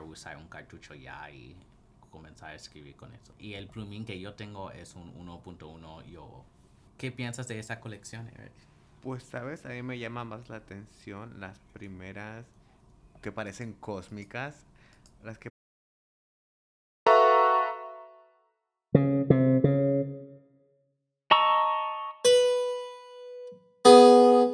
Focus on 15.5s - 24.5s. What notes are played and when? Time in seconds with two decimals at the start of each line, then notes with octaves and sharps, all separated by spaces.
17.06 F#4 A4 B4 E5 F5 A#5
18.95 C#3
19.30 C3
19.64 C#3
21.31 D#5 A5 A#5 C#6 E6
22.25 B4
23.85 B3 G#4